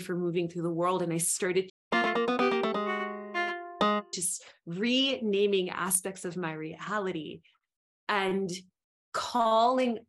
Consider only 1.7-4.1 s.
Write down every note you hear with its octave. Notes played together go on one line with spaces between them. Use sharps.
A#3 F4
A3
A#3
B3
B3 G4
A#3
A3
G#3
F#4
F4
G#3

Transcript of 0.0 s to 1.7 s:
for moving through the world. And I started